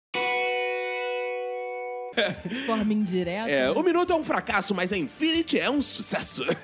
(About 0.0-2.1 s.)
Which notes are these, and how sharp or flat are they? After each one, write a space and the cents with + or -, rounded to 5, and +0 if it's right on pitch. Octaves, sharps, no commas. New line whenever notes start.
F#4 +0 B4 +0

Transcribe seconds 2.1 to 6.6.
De forma indireta. É, o minuto é um fracasso, mas a Infinity é um sucesso.